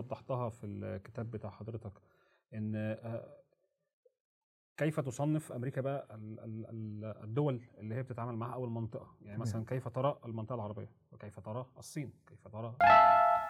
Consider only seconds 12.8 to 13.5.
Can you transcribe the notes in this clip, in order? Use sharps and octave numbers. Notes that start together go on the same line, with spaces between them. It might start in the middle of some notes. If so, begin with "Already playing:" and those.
E5 F5 G#5 A5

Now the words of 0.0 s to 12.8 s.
وضحتها في الكتاب بتاع حضرتك إن آه، كيف تصنف أمريكا بقى ال- ال- ال- الدول اللي هي بتتعامل معها أو المنطقة؟ يعني. مثلا كيف ترى المنطقة العربية؟ وكيف ترى الصين؟ كيف ترى